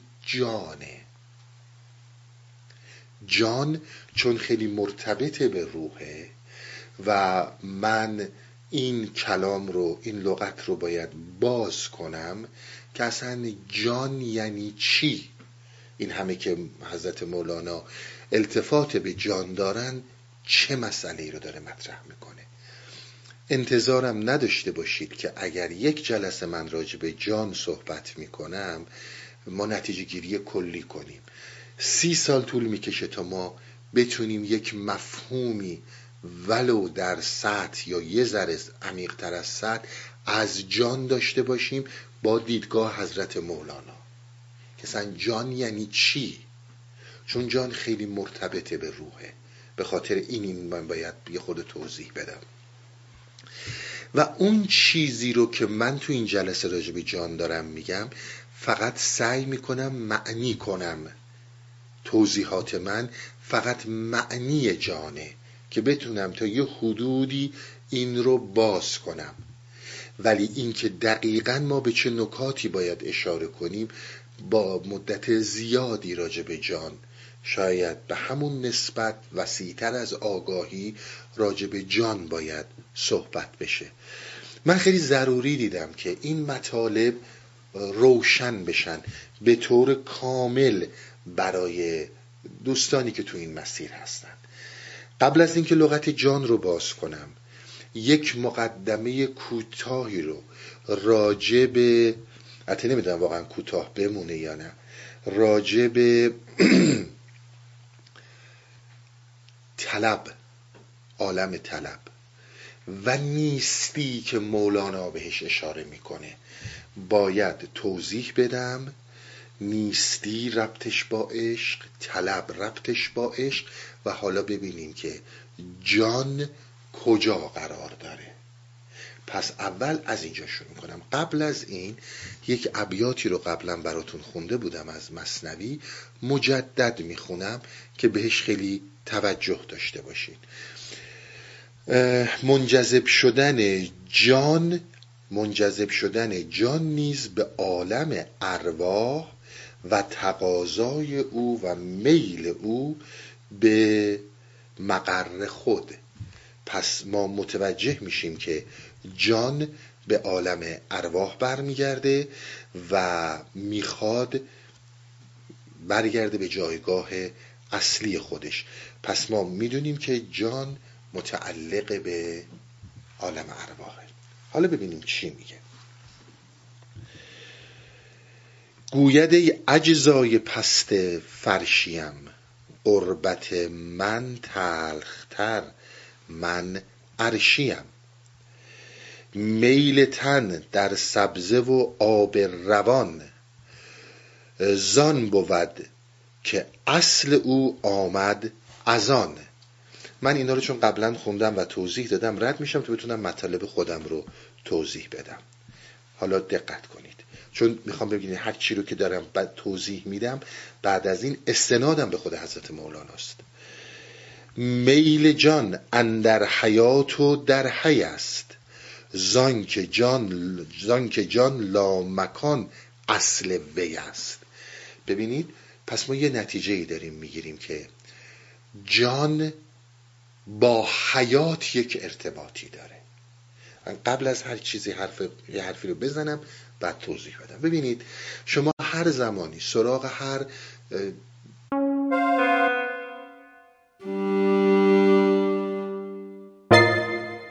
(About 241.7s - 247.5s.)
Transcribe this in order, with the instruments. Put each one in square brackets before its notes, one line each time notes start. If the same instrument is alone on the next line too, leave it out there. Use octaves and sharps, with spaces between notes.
[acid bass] C#4
[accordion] C5 F5
[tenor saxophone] B3
[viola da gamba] G3 D4
[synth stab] A2 F4 A#4 D#5 A6 C7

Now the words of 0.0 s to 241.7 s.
جانه. جان چون خیلی مرتبط به روحه و من این کلام رو این لغت رو باید باز کنم که اصلا جان یعنی چی؟ این همه که حضرت مولانا التفات به جان دارن چه مسئله رو داره مطرح می‌کنه؟ انتظارم نداشته باشید که اگر یک جلسه من راجع به جان صحبت می‌کنم ما نتیجه گیری کلی کنیم. سی سال طول می‌کشه تا ما بتونیم یک مفهومی ولو در سطح یا یه ذره عمیقتر از سطح از جان داشته باشیم با دیدگاه حضرت مولانا. که جان یعنی چی؟ چون جان خیلی مرتبطه به روحه. به خاطر این, این من باید یه خود توضیح بدم. و اون چیزی رو که من تو این جلسه راجع جان دارم میگم فقط سعی می‌کنم معنی کنم. توضیحات من فقط معنی جانه که بتونم تا یه حدودی این رو باز کنم. ولی اینکه دقیقا ما به چه نکاتی باید اشاره کنیم با مدت زیادی راجع به جان شاید به همون نسبت وسیعتر از آگاهی راجع به جان باید صحبت بشه. من خیلی ضروری دیدم که این مطالب روشن بشن به طور کامل برای دوستانی که تو این مسیر هستند قبل از اینکه لغت جان رو باز کنم یک مقدمه کوتاهی رو راجع به حتی نمی‌دونم واقعا کوتاه بمونه یا نه راجع به طلب عالم طلب. و نیستی که مولانا بهش اشاره می‌کنه. باید توضیح بدم نیستی ربطش با عشق طلب ربطش با عشق. و حالا ببینیم که جان کجا قرار داره. پس اول از اینجا شروع کنم قبل از این یک ابیاتی رو قبلا براتون خونده بودم از مصنوی. مجدد می‌خونم که بهش خیلی توجه داشته باشید. منجذب شدن جان منجذب شدن جان نیز به عالم ارواح و تقاضای او و میل او به مقر خود. پس ما متوجه میشیم که جان به عالم ارواح برمیگرده و می‌خواد برگرده به جایگاه اصلی خودش. پس ما می‌دونیم که جان متعلق به عالم ارواحه. حالا ببینیم چی میگه. گوید ای اجزای پست فرشیم قربت من تلختر من عرشیم. میل تن در سبزه و آب روان. زان بود که اصل او آمد از آن. من اینا رو چون قبلا خوندم و توضیح دادم رد میشم تا بتونم مطالب خودم رو توضیح بدم. حالا دقت کنید. چون می‌خوام ببینید هر چی رو که دارم بعد توضیح میدم بعد از این استنادم به خود حضرت مولانا میل جان اندر حیات و در حی است. زان که جان زان که جان لا مکان اصل وی است. ببینید پس ما یه نتیجه ای داریم می‌گیریم که جان با حیات یک ارتباطی داره. من قبل از هر چیزی حرف یه حرفی رو بزنم بعد توضیح بدم. ببینید شما هر زمانی سراغ هر